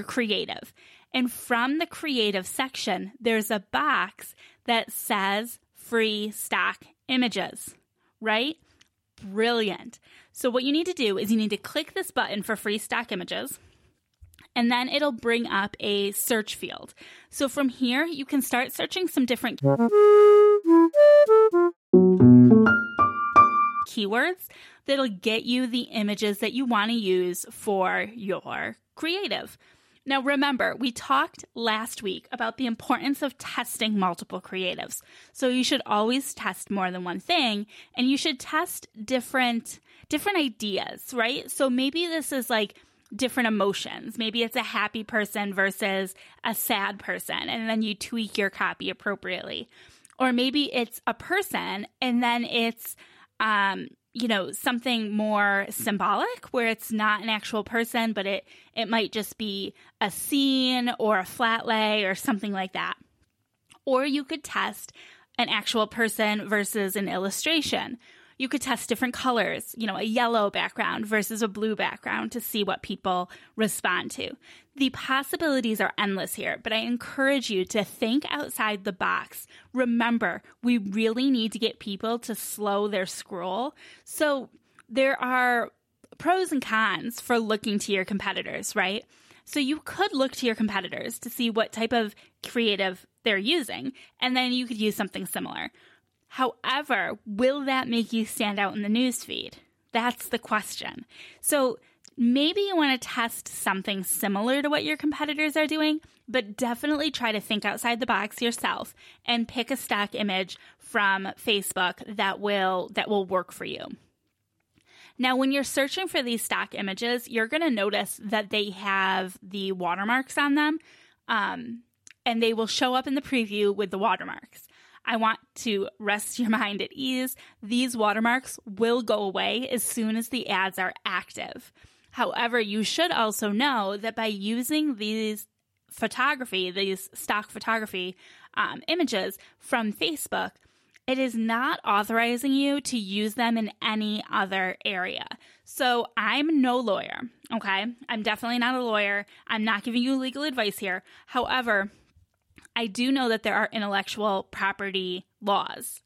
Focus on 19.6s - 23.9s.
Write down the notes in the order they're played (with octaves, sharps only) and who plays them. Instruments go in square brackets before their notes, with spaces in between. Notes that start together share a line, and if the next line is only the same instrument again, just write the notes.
[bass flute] C#3
A#3
G#4
E4
D5
A4
F4
[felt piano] F#3
B2
A3
F6
D6
D6